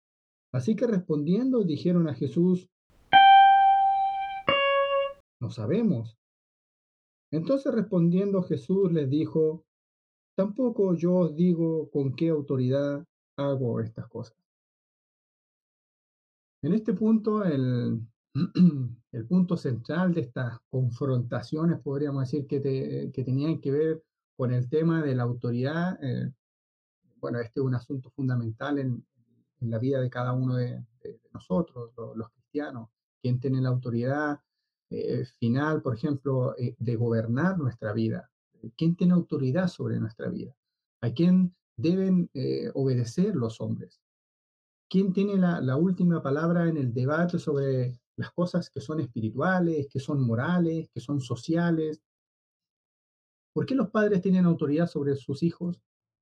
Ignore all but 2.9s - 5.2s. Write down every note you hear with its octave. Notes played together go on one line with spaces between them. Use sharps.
G5
C#5